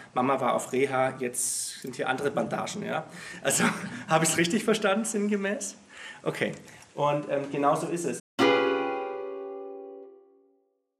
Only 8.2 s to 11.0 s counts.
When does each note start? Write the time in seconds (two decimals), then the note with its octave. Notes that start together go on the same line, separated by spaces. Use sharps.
8.39 C#4 F4 G4 G#4 B4